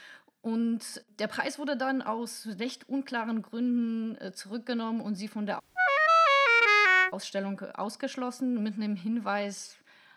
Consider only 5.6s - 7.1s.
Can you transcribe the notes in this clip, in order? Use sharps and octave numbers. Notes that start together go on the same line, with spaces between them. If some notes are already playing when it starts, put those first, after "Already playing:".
F#5
C#5
D#5
E5
C#5
A#4
A#4
G#4
F#4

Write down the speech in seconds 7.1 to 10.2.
Ausstellung ausgeschlossen, mit einem Hinweis